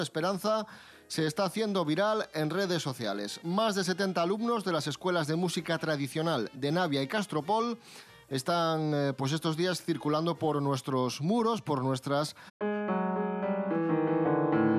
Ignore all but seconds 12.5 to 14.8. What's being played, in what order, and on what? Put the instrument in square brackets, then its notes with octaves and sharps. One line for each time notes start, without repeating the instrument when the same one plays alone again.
[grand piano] G#3
F#3
G#3
G3
E3
D#3
E3
D3
A2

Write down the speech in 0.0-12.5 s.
Esperanza, se está haciendo viral en redes sociales. Más de 70 alumnos de las escuelas de música tradicional de Navia y Castropol están eh, pues estos días circulando por nuestros muros, por nuestras